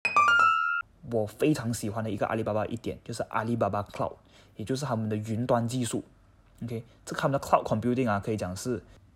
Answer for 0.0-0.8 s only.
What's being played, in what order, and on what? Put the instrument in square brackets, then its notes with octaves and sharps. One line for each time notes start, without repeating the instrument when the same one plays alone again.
[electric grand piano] D#7
D6
F6
E6